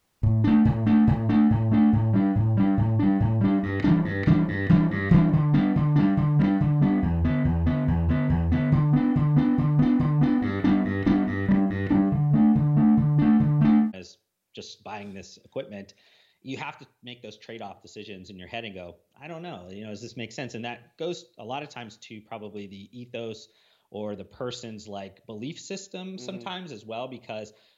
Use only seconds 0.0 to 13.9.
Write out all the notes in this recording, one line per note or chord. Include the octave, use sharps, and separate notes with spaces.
A2
A3 D4
A2
A3 D4
A2
A3 D4
A2
A3 D4
A2
G3 D4
A2
G3 D4
A2
G3 D4
A2
G3 D4
G2
E3 G3 D4
G2
E3 G3 D4
G2
E3 G3 D4
G2
E3 G3 D4
D3
G3 B3 D4
D3
G3 B3 D4
D3
G3 B3 D4
D3
G3 B3 D4
E2
D3 B3
E2
D3 B3
E2
D3 B3
E2
D3 B3
D3
B3 D4
D3
B3 D4
D3
B3 D4
D3
B3 D4
G2
G3 B3 D4
G2
G3 B3 D4
G2
G3 B3 D4
G2
G3 B3 D4
D3
A3 D4
D3
A3 D4
D3
A3 D4
D3
A3 D4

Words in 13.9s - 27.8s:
as just buying this equipment you have to make those trade-off decisions in your head and go, I don't know, you know, does this make sense? And that goes a lot of times to probably the ethos or the person's like belief system mm-hmm. sometimes as well, because